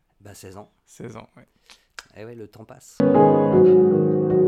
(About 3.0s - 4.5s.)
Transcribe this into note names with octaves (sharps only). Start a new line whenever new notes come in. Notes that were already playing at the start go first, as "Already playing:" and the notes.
Already playing: G#2 D#3 B3 C#4 B4 C#5
D#3 G#3 G#4
G#2 F#3 F#4
D#3
F#3 F#4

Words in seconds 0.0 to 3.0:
Bah 16 ans. 16 ans, ouais. Eh ouais, le temps passe.